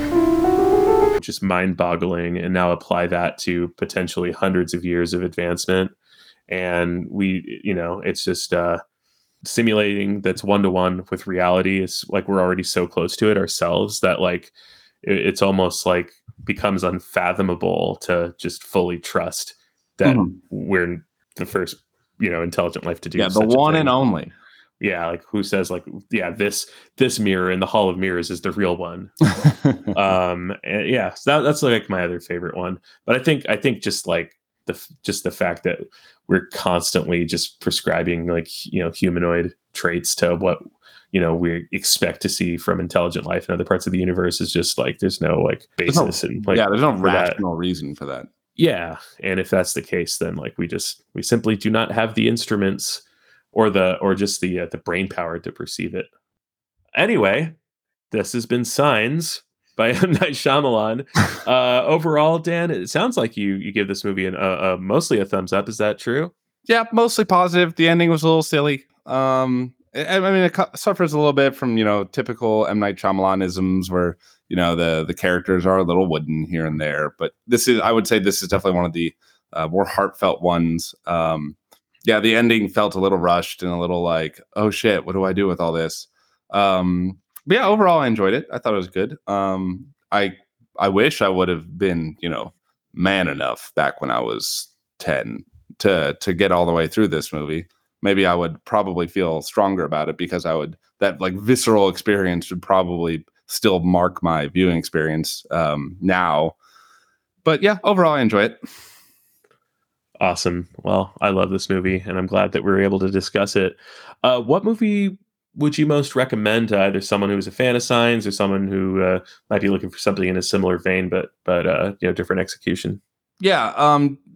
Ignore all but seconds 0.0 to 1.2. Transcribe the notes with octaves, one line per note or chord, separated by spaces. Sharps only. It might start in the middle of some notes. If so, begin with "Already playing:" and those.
Already playing: D4
F4
E4
F#4
G4
G#4
A4
G#4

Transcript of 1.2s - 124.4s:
just mind boggling. And now apply that to potentially hundreds of years of advancement. And we, you know, it's just uh, simulating that's one to one with reality. Is like we're already so close to it ourselves that like it, it's almost like becomes unfathomable to just fully trust that mm-hmm. we're the first, you know, intelligent life to do. Yeah, the one and only yeah like who says like yeah this this mirror in the hall of mirrors is the real one. Um yeah so that, that's like my other favorite one. But i think i think just like the just the fact that we're constantly just prescribing like you know humanoid traits to what you know we expect to see from intelligent life in other parts of the universe is just like there's no like basis no, and like yeah there's no rational that. reason for that. Yeah and if that's the case then like we just we simply do not have the instruments or the or just the uh, the brain power to perceive it. Anyway, this has been Signs by M Night Shyamalan. Uh, overall, Dan, it sounds like you you give this movie an, uh, mostly a thumbs up. Is that true? Yeah, mostly positive. The ending was a little silly. Um, I, I mean, it suffers a little bit from you know typical M Night Shyamalanisms, where you know the the characters are a little wooden here and there. But this is, I would say, this is definitely one of the uh, more heartfelt ones. Um, yeah, the ending felt a little rushed and a little like, oh shit, what do I do with all this? Um, but yeah, overall, I enjoyed it. I thought it was good. Um, I I wish I would have been, you know, man enough back when I was 10 to to get all the way through this movie. Maybe I would probably feel stronger about it because I would that like visceral experience would probably still mark my viewing experience um, now. But yeah, overall, I enjoy it. Awesome. Well, I love this movie, and I'm glad that we were able to discuss it. Uh, what movie would you most recommend to either someone who's a fan of signs or someone who uh, might be looking for something in a similar vein, but but uh, you know, different execution? Yeah. Um,